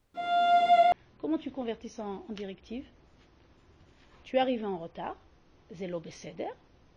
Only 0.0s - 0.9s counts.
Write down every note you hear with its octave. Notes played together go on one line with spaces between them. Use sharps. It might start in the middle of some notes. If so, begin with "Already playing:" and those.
F5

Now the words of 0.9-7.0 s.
Comment tu convertis ça en, directive? Tu es arrivé en retard, zélo beseder.